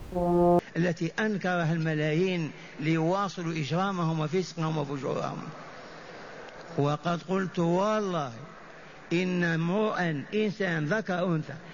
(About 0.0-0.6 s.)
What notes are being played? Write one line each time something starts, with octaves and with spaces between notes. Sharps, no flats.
F3